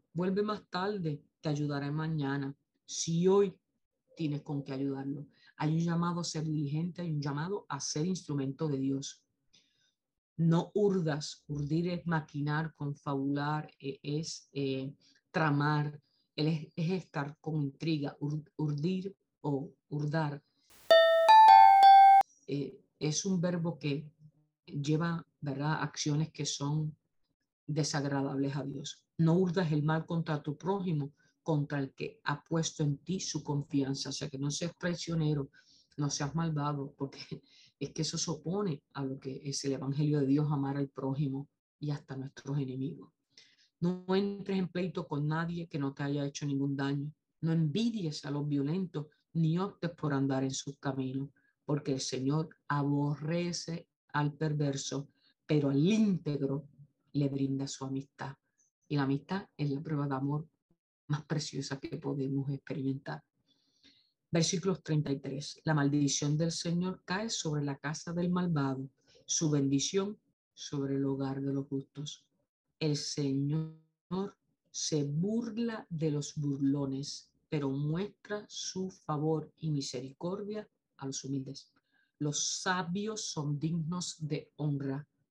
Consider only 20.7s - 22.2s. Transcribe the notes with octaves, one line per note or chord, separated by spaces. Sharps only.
E5
A5
G5
G5